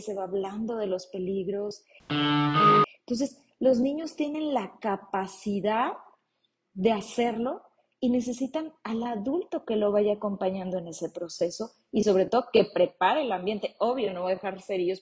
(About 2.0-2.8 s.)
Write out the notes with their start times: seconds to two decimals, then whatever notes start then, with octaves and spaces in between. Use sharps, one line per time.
2.11 D3
2.55 D#3 G#3 D#6